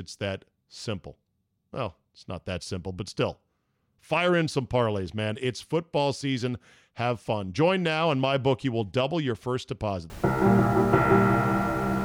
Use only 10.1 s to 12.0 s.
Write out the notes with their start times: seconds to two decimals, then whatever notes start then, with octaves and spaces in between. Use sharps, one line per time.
10.24 C2
10.41 A#2 G3
10.58 C2
10.75 A#2 G3
10.93 C2
11.10 A#2 G3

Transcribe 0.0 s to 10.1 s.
It's that simple. Well, it's not that simple, but still. Fire in some parlays, man. It's football season. Have fun. Join now, and my bookie will double your first deposit.